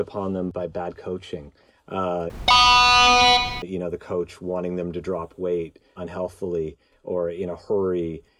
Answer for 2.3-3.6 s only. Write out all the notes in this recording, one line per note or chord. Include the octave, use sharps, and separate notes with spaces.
F#5 B5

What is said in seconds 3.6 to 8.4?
you know, the coach wanting them to drop weight unhealthily or in a hurry.